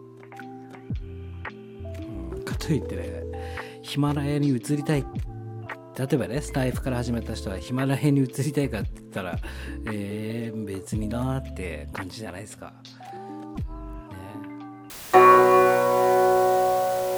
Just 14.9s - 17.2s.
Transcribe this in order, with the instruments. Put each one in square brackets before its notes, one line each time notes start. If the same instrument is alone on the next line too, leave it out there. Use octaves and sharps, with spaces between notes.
[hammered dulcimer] B2 F#3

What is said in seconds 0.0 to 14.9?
ん、かといってねヒマラヤに移りたい。例えばねスタイフから始めた人はヒマラヤに移りたいかって言ったら、えー、別になーって感じじゃないですか、ね、